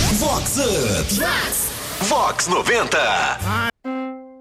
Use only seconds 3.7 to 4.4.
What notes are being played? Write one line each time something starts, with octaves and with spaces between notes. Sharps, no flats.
C4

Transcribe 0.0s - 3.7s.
Vox Up. Vox 90. Ah,